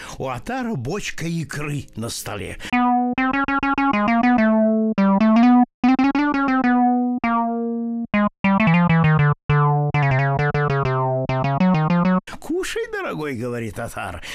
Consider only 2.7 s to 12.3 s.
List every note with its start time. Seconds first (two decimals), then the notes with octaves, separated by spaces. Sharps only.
2.73 B3
3.18 C4
3.33 C#4
3.48 C#4
3.63 C#4
3.78 C#4
3.93 G#3
4.08 A#3
4.23 B3
4.38 A3
4.98 G3
5.20 A3
5.36 A#3
5.43 B3
5.84 B3
5.88 C4
5.99 C4
6.04 C#4
6.15 C#4
6.19 D4
6.34 C#4
6.48 C4
6.64 B3
7.24 A#3
8.14 G#3
8.44 G3
8.60 A3
8.67 E3
8.74 F3
8.89 E3
9.04 D#3
9.19 D3
9.49 D3
9.94 D3
10.02 C#3
10.11 C3
10.19 C#3
10.39 D3
10.54 D3
10.70 C#3
10.85 C3
11.29 C3
11.44 C#3
11.60 F#3
11.74 D#3
11.90 F3
12.05 F#3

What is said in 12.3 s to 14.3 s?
Кушай, дорогой, говорит Атар.